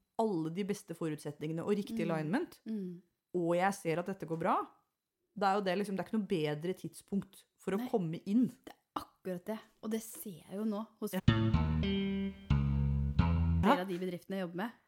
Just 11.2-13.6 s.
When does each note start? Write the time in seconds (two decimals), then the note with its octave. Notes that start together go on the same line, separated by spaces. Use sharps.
11.28 A2
11.53 D#2
11.83 G3
12.50 C#2
13.19 E2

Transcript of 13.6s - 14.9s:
flere av de bedriftene jeg jobber med.